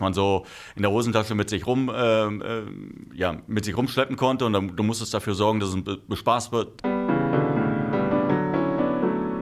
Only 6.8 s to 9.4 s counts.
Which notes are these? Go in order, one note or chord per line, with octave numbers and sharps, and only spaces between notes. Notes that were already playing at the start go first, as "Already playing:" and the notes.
G3 B3
C#3 E3
B2 D3
A2 C#3
G3 B3
B3 D4
D3 F#3
C#4 E4
B3 D4
F#3 A3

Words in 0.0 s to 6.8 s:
man so in der Hosentasche mit sich rum, äh, äh ja, mit sich rumschleppen konnte und dann, du musstest dafür sorgen, dass es bespaßt wird,